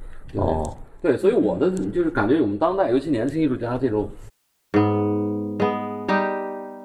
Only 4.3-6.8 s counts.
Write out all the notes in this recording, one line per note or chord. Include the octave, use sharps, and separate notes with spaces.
G#2 B3
G#3 B3
G3 D#4 G4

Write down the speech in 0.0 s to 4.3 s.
哦，对，所以我的就是感觉我们当代，尤其年轻艺术家这种，